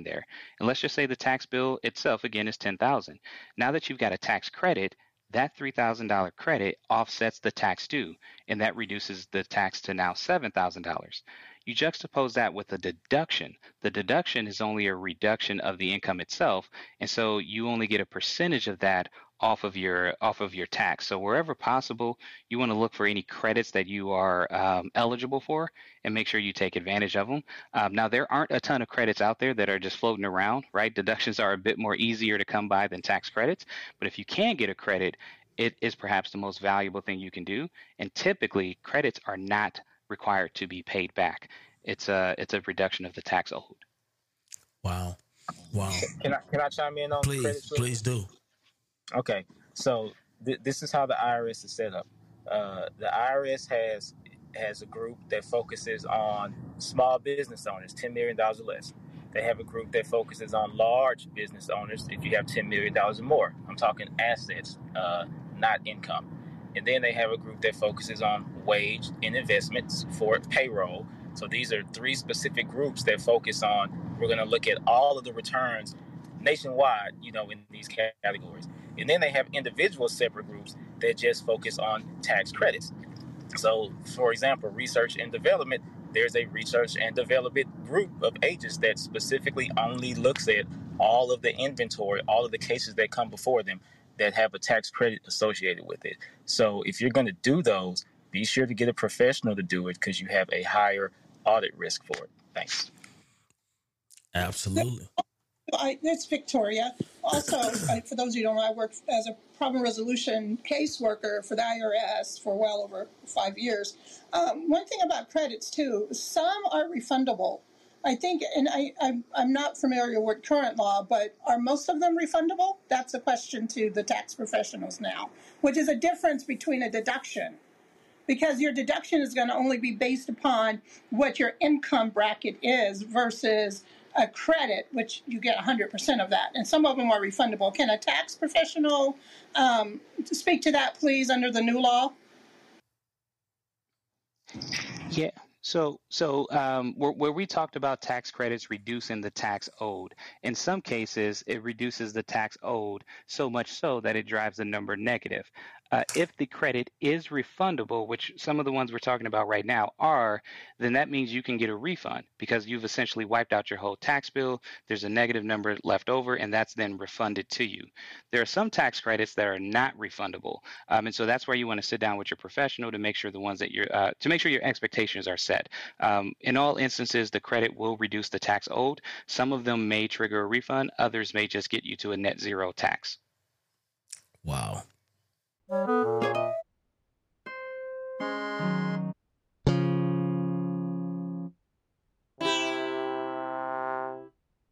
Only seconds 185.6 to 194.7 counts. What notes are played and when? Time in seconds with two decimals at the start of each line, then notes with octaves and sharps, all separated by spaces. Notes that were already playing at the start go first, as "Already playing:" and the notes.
185.70 G3 C#5
185.87 B3 A4
186.04 A#2
186.22 A#3 G#4 C#5
186.35 D#5 E5
187.46 C5
188.20 G#3 C#4 C6
188.59 D#3 F#3
189.67 C#3 F3
192.41 C3 E4 G4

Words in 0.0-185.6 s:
there. And let's just say the tax bill itself again is ten thousand. Now that you've got a tax credit, that $3,000 credit offsets the tax due, and that reduces the tax to now $7,000. You juxtapose that with a deduction. The deduction is only a reduction of the income itself, and so you only get a percentage of that off of your off of your tax. So wherever possible, you want to look for any credits that you are um, eligible for, and make sure you take advantage of them. Um, now there aren't a ton of credits out there that are just floating around, right? Deductions are a bit more easier to come by than tax credits, but if you can get a credit, it is perhaps the most valuable thing you can do. And typically, credits are not required to be paid back. It's a it's a reduction of the tax owed. Wow, wow. Can I can I chime in on please, credit? please do. Okay, so th- this is how the IRS is set up. Uh, the IRS has has a group that focuses on small business owners, ten million dollars or less. They have a group that focuses on large business owners. If you have ten million dollars or more, I'm talking assets, uh, not income. And then they have a group that focuses on wage and investments for payroll. So these are three specific groups that focus on. We're going to look at all of the returns nationwide, you know, in these categories. And then they have individual separate groups that just focus on tax credits. So, for example, research and development, there's a research and development group of agents that specifically only looks at all of the inventory, all of the cases that come before them that have a tax credit associated with it. So, if you're going to do those, be sure to get a professional to do it because you have a higher audit risk for it. Thanks. Absolutely. I, it's Victoria. Also, I, for those of you who don't know, I worked as a problem resolution caseworker for the IRS for well over five years. Um, one thing about credits, too, some are refundable. I think, and I, I'm, I'm not familiar with current law, but are most of them refundable? That's a question to the tax professionals now, which is a difference between a deduction because your deduction is going to only be based upon what your income bracket is versus a credit, which you get 100% of that. And some of them are refundable. Can a tax professional um, speak to that, please, under the new law? Yeah. So, so um, where, where, we talked about tax credits reducing the tax owed, in some cases it reduces the tax owed so much so that it drives the number negative. Uh, if the credit is refundable, which some of the ones we're talking about right now are, then that means you can get a refund because you've essentially wiped out your whole tax bill. There's a negative number left over, and that's then refunded to you. There are some tax credits that are not refundable, um, and so that's where you want to sit down with your professional to make sure the ones that you're uh, to make sure your expectations are set. Um, in all instances, the credit will reduce the tax owed. Some of them may trigger a refund. Others may just get you to a net zero tax. Wow.